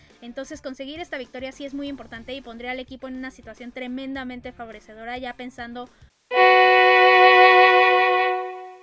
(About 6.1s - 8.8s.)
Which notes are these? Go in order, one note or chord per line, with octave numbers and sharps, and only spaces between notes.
F#4 B4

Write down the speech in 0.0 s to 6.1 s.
entonces conseguir esta victoria sí es muy importante y pondría al equipo en una situación tremendamente favorecedora ya pensando